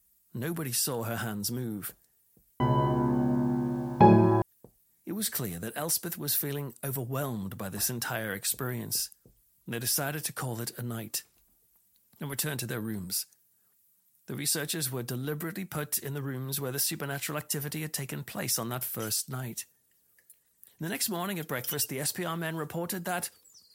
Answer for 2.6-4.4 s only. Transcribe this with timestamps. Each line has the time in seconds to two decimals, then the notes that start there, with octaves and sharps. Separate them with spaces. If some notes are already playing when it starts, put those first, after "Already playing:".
Already playing: C#2 B2 B5
4.00 A2 F#3 G#5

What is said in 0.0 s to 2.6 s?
Nobody saw her hands move.